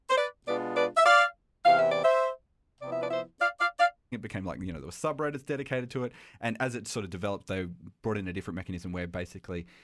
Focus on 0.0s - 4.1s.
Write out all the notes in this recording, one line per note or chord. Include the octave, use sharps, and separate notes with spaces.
C5
B4 D5
B2 G#3 B3 D4 F4 B4 D5
B4 D5
E5
D5 F5
E2 C3 E3 F5
E5
D5
C5 E5
C3 F3 B3 E4 D5
E5
B4 D5
C5 E5
D5 F5
D5 F5
D5 F5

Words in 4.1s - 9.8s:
It became like, you know, there were subreddits dedicated to it. And as it sort of developed, they brought in a different mechanism where basically